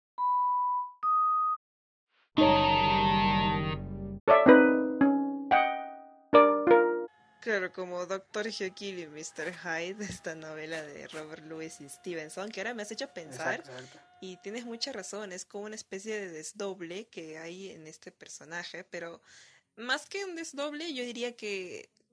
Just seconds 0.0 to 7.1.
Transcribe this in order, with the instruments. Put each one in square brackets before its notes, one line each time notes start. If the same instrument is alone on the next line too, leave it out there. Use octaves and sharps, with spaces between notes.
[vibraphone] B5
D#6
[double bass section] F#1 G3 [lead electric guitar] D#3 A#4 [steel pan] D#4 C#5 [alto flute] A5
[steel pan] A4 C#5 D5 E5
C4 D#4 B4
C#4
D#5 F#5 G5
D4 A#4 D5
F4 A#4